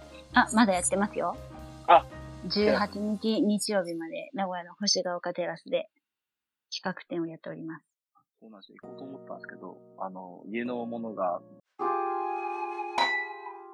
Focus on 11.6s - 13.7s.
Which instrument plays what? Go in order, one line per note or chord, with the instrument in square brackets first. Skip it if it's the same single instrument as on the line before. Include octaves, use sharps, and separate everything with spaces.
[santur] F4 G4 G#4 [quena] G#5
[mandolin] B5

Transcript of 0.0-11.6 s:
あ、まだやってますよ。あ 18日日曜日まで名古屋の星ヶ丘テラスで 企画展をやっております。そうなんですよ。行こうと思ったんですけど、あの、家の者が